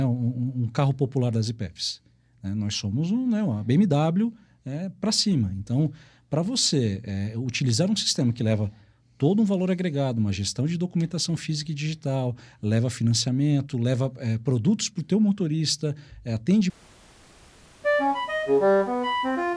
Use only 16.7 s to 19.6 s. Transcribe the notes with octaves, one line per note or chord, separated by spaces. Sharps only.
D5
C#4
B5
D#5
C#3
G3
B3
B5
C4
F4